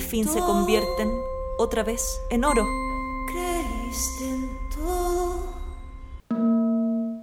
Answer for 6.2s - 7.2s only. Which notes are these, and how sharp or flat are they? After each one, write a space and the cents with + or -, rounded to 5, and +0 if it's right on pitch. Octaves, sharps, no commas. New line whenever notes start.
A#3 -25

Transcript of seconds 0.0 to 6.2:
fin se convierten otra vez en oro. Creíste en todo